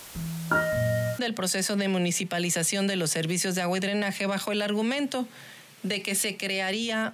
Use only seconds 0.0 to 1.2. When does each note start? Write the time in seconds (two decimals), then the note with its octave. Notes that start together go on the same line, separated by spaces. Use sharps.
0.15 E3
0.51 D#5 F6
0.72 F#2 A#2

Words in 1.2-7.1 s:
del proceso de municipalización de los servicios de agua y drenaje bajo el argumento de que se crearía